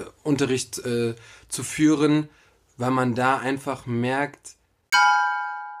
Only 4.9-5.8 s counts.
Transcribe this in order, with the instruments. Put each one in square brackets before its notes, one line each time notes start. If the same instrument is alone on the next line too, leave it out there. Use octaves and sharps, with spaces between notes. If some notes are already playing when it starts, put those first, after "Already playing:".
[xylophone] G#5 B5 F6 G6 C#7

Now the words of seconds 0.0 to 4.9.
Unterricht äh, zu führen, weil man da einfach merkt,